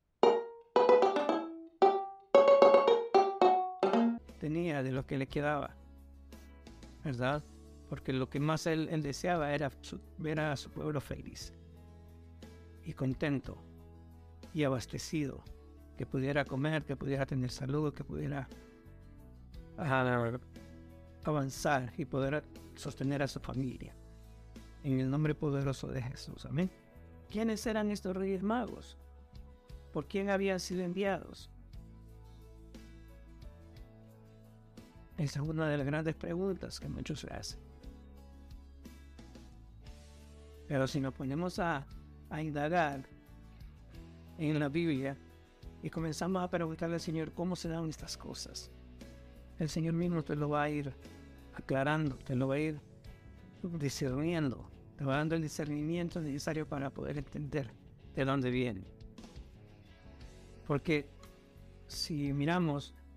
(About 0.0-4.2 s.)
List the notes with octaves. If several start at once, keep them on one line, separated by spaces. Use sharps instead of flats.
A#4
B4
B4
G4
D4
E4
G4
C#5
C#5
C#5
C#5
A#4
G4
F#4
G3
A#3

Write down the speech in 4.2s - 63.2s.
tenía, de lo que le quedaba. ¿Verdad? Porque lo que más él, deseaba era ver a su pueblo feliz y contento y abastecido, que pudiera comer, que pudiera tener salud, que pudiera avanzar y poder sostener a su familia. En el nombre poderoso de Jesús. Amén. ¿Quiénes eran estos reyes magos? ¿Por quién habían sido enviados? Esa es una de las grandes preguntas que muchos se hacen. Pero si nos ponemos a, indagar en la Biblia y comenzamos a preguntarle al Señor cómo se dan estas cosas, el Señor mismo te lo va a ir aclarando, te lo va a ir discerniendo te va dando el discernimiento necesario para poder entender de dónde viene. Porque si miramos